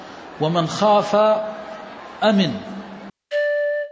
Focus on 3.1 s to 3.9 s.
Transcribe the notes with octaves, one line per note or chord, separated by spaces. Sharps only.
D5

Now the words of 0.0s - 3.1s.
ومن خاف أمن